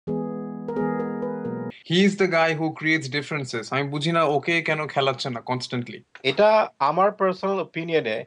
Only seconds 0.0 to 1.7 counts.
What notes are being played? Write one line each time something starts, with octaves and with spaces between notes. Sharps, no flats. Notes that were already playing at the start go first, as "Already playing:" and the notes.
E3 G#3 B3 G#4
A#4
E3 G#3 B3 G#4
A#4
B4
B2 F#3 A#3 A#4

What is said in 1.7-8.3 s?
he is the guy who creates differences আমি বুঝি না ওকে কেন খেলাচ্ছে না constantly এটা আমার personal opinion